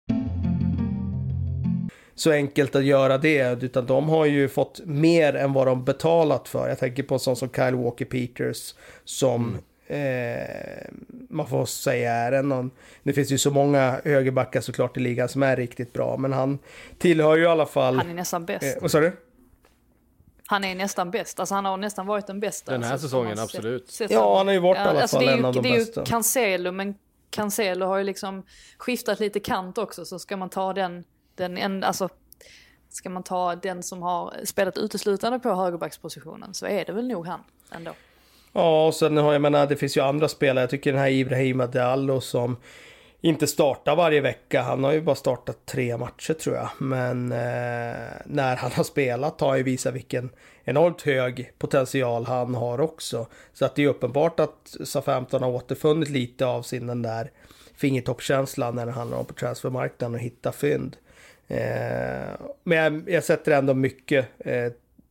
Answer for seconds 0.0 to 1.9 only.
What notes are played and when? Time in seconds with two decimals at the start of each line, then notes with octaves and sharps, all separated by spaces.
0.09 A2 A3 C4
0.26 F2
0.43 C3 F3 A3
0.60 F2 F3 A3
0.73 C4
0.78 C3 G3 A#3
0.96 F2
1.13 C3
1.30 F2
1.47 C3
1.64 F3 A3